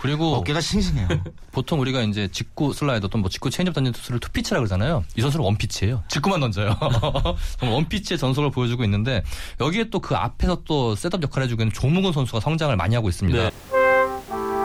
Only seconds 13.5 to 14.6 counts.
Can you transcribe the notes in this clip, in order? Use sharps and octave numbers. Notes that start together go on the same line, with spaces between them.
C4 G4 C5
A3 E4 G4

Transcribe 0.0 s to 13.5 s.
그리고 어깨가 싱싱해요. 보통 우리가 이제 직구 슬라이더 또는 뭐 직구 체인지업 던지는 투수를 two pitch라 그러잖아요. 이 선수는 one pitch예요. 직구만 던져요. 정말 one pitch의 정석을 보여주고 있는데 여기에 또 그 앞에서 또 setup 역할을 해주고 있는 조무근 선수가 성장을 많이 하고 있습니다.